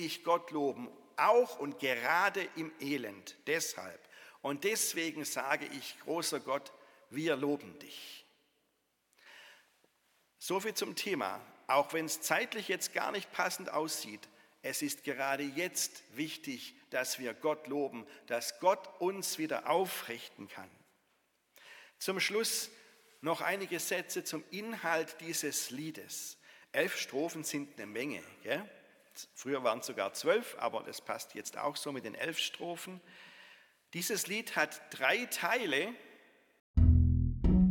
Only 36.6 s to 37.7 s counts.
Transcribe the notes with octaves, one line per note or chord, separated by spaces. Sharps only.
E1
F#3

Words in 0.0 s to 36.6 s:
ich Gott loben, auch und gerade im Elend. Deshalb. Und deswegen sage ich, großer Gott, wir loben dich. So viel zum Thema. Auch wenn es zeitlich jetzt gar nicht passend aussieht, es ist gerade jetzt wichtig, dass wir Gott loben, dass Gott uns wieder aufrichten kann. Zum Schluss noch einige Sätze zum Inhalt dieses Liedes. Elf Strophen sind eine Menge. Gell? Früher waren es sogar zwölf, aber das passt jetzt auch so mit den elf Strophen. Dieses Lied hat drei Teile.